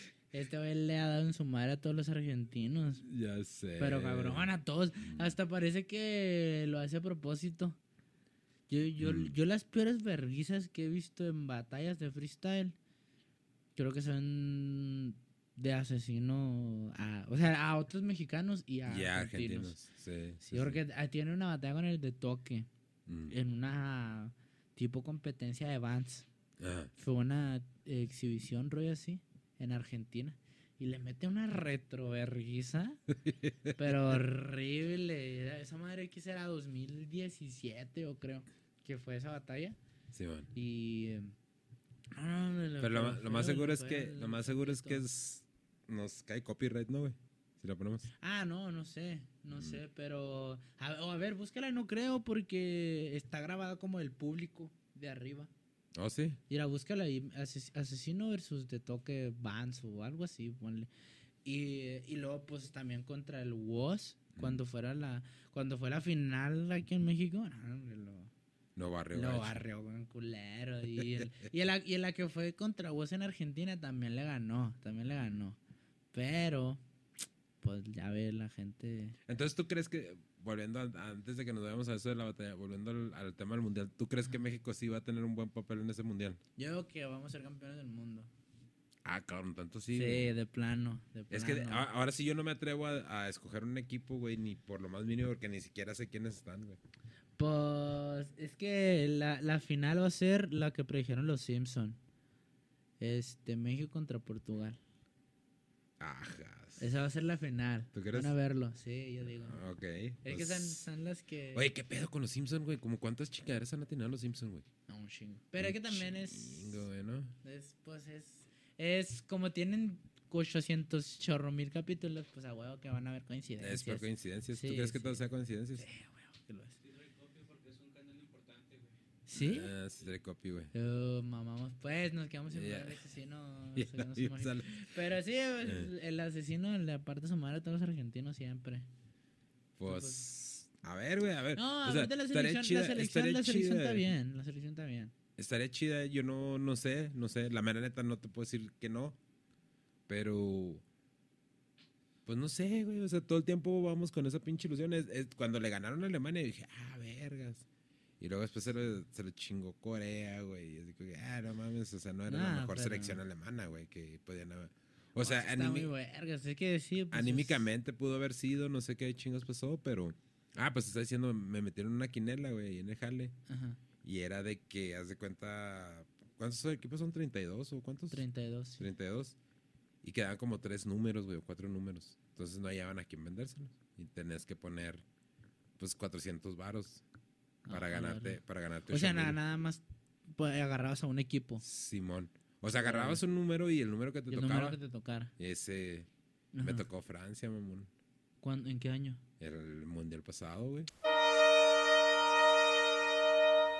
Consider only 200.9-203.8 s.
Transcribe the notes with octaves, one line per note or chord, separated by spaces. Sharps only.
D4 A#4 D#5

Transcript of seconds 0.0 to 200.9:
Este güey le ha dado en su madre a todos los argentinos. Ya sé. Pero cabrón, a todos. Hasta parece que lo hace a propósito. Yo, yo, Mm. yo las peores verguizas que he visto en batallas de freestyle, creo que son de asesino a, o sea, a otros mexicanos y a Ya, argentinos. argentinos. Sí. Sí, porque ah, tiene una batalla con el de toque Mm. en una tipo competencia de Vans. Ajá. Fue una exhibición, rollo así, en Argentina. Y le mete una retroverguiza, pero horrible. Esa madre que era 2017, yo creo, que fue esa batalla. Simón. Y. eh, no, no, no, Pero lo, más seguro es que lo más seguro es que es nos cae copyright, ¿no, güey? Si lo ponemos. Ah, no, no sé, Mm. no sé, pero. A, a ver, búscala, no creo, porque está grabada como el público de arriba. Oh, sí. Mira, búscala ahí, ases- asesino versus de toque Vance o algo así, ponle. Y, y luego, pues también contra el WOS, cuando fuera la, cuando fue la final aquí en México, no, lo, No barrio. lo barrió con culero. Y, el- y, en la, y en la que fue contra WOS en Argentina también le ganó, también le ganó. Pero, pues ya ve la gente. Entonces, ¿tú crees que, volviendo a- antes de que nos vayamos a eso de la batalla, volviendo al, al tema del mundial, ¿tú crees que México sí va a tener un buen papel en ese mundial? Yo creo que vamos a ser campeones del mundo. Ah, cabrón, tanto sí. Sí, de plano, de Es que a- ahora sí yo no me atrevo a, a escoger un equipo, güey, ni por lo más mínimo, porque ni siquiera sé quiénes están, güey. Pues es que la, la final va a ser la que predijeron los Simpson. Este, México contra Portugal. Ajas. Esa va a ser la final. ¿Tú crees? Van a verlo, sí, yo digo. Ok. es que pues- son, son las que... Oye, ¿qué pedo con los Simpsons, güey? ¿Cómo cuántas chingaderas han atinado los Simpsons, güey? No, un chingo. Pero es que Un también es, chingo, güey, ¿no? es... Pues es... Es como tienen 800 chorro mil capítulos, pues a huevo que van a haber coincidencias. Es por coincidencias. ¿Tú Sí, crees que todo sea coincidencias? Sí, a huevo que lo es. Sí doy copia porque es un canal importante, güey. ¿Sí? Ah, sí, trae copy, güey. Mamamos, pues nos quedamos sin Ya. ver el asesino. Pero sí, el, el asesino le aparte su madre a todos los argentinos siempre. Pues, a ver, güey, a ver. No, O sea, aparte la selección, chida- la selección, la selección está bien, la selección está bien. Estaría chida, yo no, no sé, no sé. La mera neta no te puedo decir que no. Pero. Pues no sé, güey. O sea, todo el tiempo vamos con esa pinche ilusión. Es- es cuando le ganaron a Alemania dije, ah, vergas. Y luego después se lo, se lo chingó Corea, güey. Y así que, ah, no mames. O sea, no era la mejor pero- selección alemana, güey, que podían haber. O sea, vergas, que pues, anímicamente pudo haber sido, no sé qué chingos pasó, pero. Ah, pues está diciendo, me metieron una quinela, güey, en el jale. Ajá, Y era de que, haz de cuenta. ¿Cuántos equipos son? ¿32 o cuántos? 32. sí. 32. Y quedaban como tres números, güey, o cuatro números. Entonces no hallaban a quién vendérselos. Y tenés que poner, pues, 400 varos. Para Ah, ganarte, vale. para ganarte O sea, 8,000. nada, nada más pues, agarrabas a un equipo. Simón. O sea, agarrabas un número y el número que te el tocaba. número que te tocara. Ese me tocó Francia, mamón. ¿Cuándo- ¿En qué año? El mundial pasado, güey.